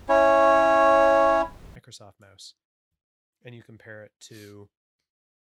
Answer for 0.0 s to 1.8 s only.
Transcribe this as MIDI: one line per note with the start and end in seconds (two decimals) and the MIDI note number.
0.09 1.42 61
0.09 1.42 64
0.09 1.42 73